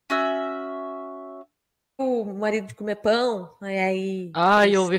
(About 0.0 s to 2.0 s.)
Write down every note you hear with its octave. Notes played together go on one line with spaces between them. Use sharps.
C#4 F#4 E5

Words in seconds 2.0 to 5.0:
o marido de comer pão. E aí. Ah, eu ouvi